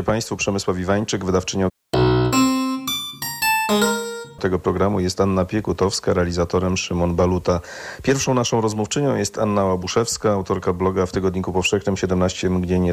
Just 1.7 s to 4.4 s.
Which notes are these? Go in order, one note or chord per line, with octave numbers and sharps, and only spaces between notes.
B1
C4
D6
A#5
A5
G#3
A#4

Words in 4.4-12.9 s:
tego programu jest Anna Piekutowska, realizatorem Szymon Baluta. Pierwszą naszą rozmówczynią jest Anna Łabuszewska, autorka bloga w Tygodniku Powszechnym 17 mgnieni